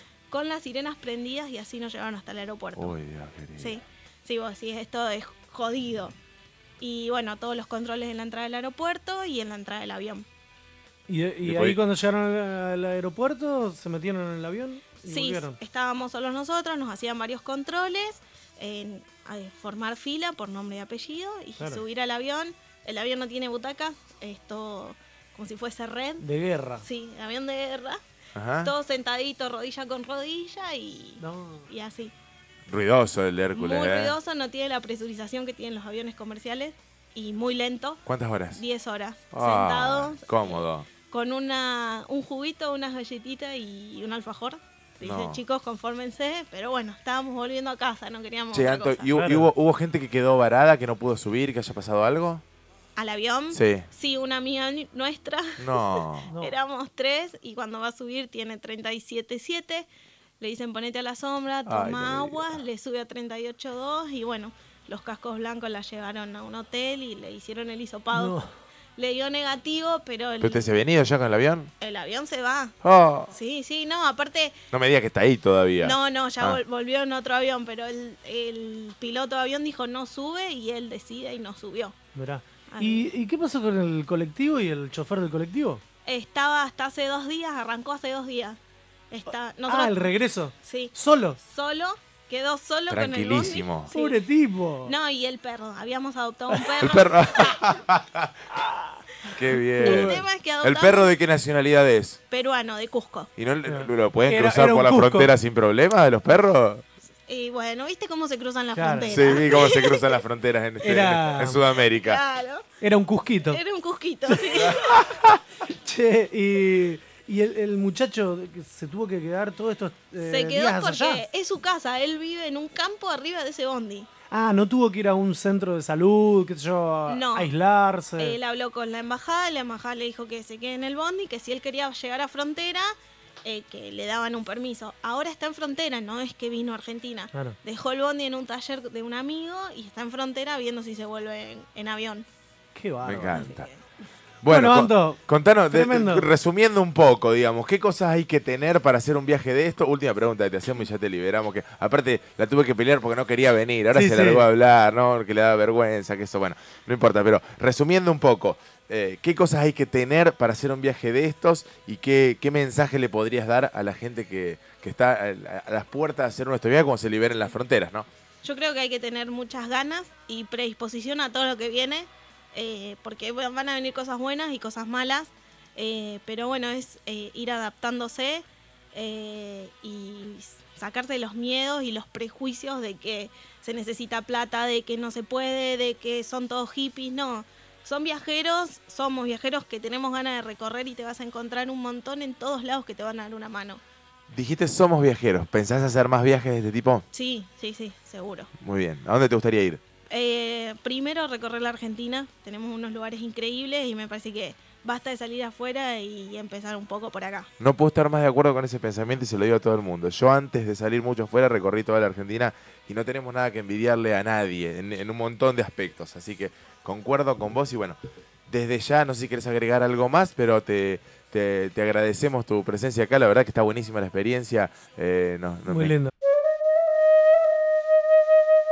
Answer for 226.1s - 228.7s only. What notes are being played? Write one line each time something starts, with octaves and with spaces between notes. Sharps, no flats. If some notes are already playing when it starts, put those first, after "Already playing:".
C#5
D5
D#5
D#5
E5
D#5
E5
D#5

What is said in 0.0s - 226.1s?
con las sirenas prendidas y así nos llevaron hasta el aeropuerto. Uy, Dios querido. Sí, sí, vos decís, esto es jodido. Y bueno, todos los controles en la entrada del aeropuerto y en la entrada del avión. Y, ahí cuando llegaron al, aeropuerto, se metieron en el avión y Sí, volvieron. estábamos solos nosotros, nos hacían varios controles, en, a formar fila por nombre y apellido y Claro. subir al avión. El avión no tiene butacas, es todo como si fuese red. De guerra. Sí, avión de guerra. Ajá. Todo sentadito, rodilla con rodilla y, No. y así. Ruidoso el de Hércules, Muy ¿eh? ruidoso, no tiene la presurización que tienen los aviones comerciales y muy lento. ¿Cuántas horas? 10 horas Ah, sentados Cómodo. con una, un juguito, unas galletitas y un alfajor. Dice, No. chicos, confórmense, pero bueno, estábamos volviendo a casa, no queríamos Che, otra Anto, cosa. ¿y, hubo, y Claro. hubo, hubo gente que quedó varada, que no pudo subir, que haya pasado algo? ¿Al avión? Sí. Sí, una amiga nuestra, No. No. éramos tres y cuando va a subir tiene 37.7, le dicen ponete a la sombra, toma agua, le sube a 38.2 y bueno, los cascos blancos la llevaron a un hotel y le hicieron el hisopado. No. Le dio negativo, pero el, ¿Pero usted se ha venido ya con el avión? el avión se va. Oh. Sí, sí, no, aparte No me diga que está ahí todavía. No, no, ya Ah. vol- volvió en otro avión, pero el, el piloto de avión dijo no sube y él decide y no subió. Ay. ¿Y, y qué pasó con el colectivo y el chofer del colectivo? Estaba hasta hace dos días, arrancó hace dos días. Está, nosotros, Ah, el regreso. sí, Solo. solo, quedó solo con el bondi. Tranquilísimo. Sí. Pobre tipo. No, y el perro, habíamos adoptado un perro. El perro. Qué El bien. tema es que ¿El perro de qué nacionalidad es? peruano de Cusco. ¿Y no lo pueden Era- cruzar era por la Cusco. frontera sin problema de los perros? Y bueno, ¿viste cómo se cruzan las Claro. Sí, fronteras? vi cómo se cruzan las fronteras en, este- Era- en Sudamérica. Claro, Era un cusquito. era un cusquito, sí. Che, y, y el, el muchacho que se tuvo que quedar todos estos eh, se quedó días porque allá. es su casa, él vive en un campo arriba de ese bondi. Ah, no tuvo que ir a un centro de salud, qué sé yo, a aislarse. Él habló con la embajada, la embajada le dijo que se quede en el bondi, que si él quería llegar a frontera, eh, que le daban un permiso. Ahora está en frontera, no es que vino a Argentina. Claro. Dejó el bondi en un taller de un amigo y está en frontera viendo si se vuelve en, en avión. Qué Me bárbaro. encanta. Bueno, Bueno, co- Anto, contanos, de- resumiendo un poco, digamos, ¿qué cosas hay que tener para hacer un viaje de esto? Última pregunta que te hacemos y ya te liberamos, que aparte la tuve que pelear porque no quería venir, ahora Sí, se sí. largó a hablar, ¿no? Que le da vergüenza, que eso, bueno, no importa, pero resumiendo un poco, eh, ¿qué cosas hay que tener para hacer un viaje de estos y qué, qué mensaje le podrías dar a la gente que, que está a, a las puertas de hacer nuestro viaje cuando se liberen las fronteras, ¿no? Yo creo que hay que tener muchas ganas y predisposición a todo lo que viene, eh, porque van a venir cosas buenas y cosas malas, eh, pero bueno, es eh, ir adaptándose y sacarse los miedos y los prejuicios de que se necesita plata, de que no se puede, de que son todos hippies, no. Son viajeros, somos viajeros que tenemos ganas de recorrer y te vas a encontrar un montón en todos lados que te van a dar una mano. Dijiste somos viajeros, ¿pensás hacer más viajes de este tipo? Sí, sí, sí, seguro. Muy bien, ¿a dónde te gustaría ir? Eh, primero recorrer la Argentina, tenemos unos lugares increíbles y me parece que basta de salir afuera y empezar un poco por acá. No puedo estar más de acuerdo con ese pensamiento y se lo digo a todo el mundo. Yo antes de salir mucho afuera recorrí toda la Argentina y no tenemos nada que envidiarle a nadie en, en un montón de aspectos. Así que concuerdo con vos y bueno, desde ya no sé si quieres agregar algo más, pero te, te, te agradecemos tu presencia acá. La verdad que está buenísima la experiencia. eh, no- no, Muy me, lindo.